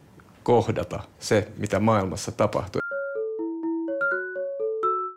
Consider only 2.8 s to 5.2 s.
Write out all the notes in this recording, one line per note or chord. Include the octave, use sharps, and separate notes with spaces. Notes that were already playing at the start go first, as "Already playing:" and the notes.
Already playing: F6
C#5
A4
E4
E4
C#5
F6
F#4 F#6
C#5
A4
F#4 E6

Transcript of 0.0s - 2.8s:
kohdata se, mitä maailmassa tapahtuu.